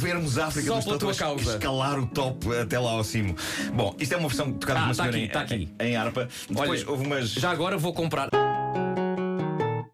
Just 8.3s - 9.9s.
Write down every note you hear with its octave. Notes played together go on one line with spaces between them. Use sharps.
C2 G#4
C2
F#3
F#3
F#3
D#3
A#2 A4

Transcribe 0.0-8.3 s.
vermos a África Só dos pela tua causa. escalar o top até lá ao cimo. Bom, isto é uma versão tocada Ah, uma tá senhora aqui, em, tá aqui. em harpa. Depois Olha, houve umas. Já agora vou comprar.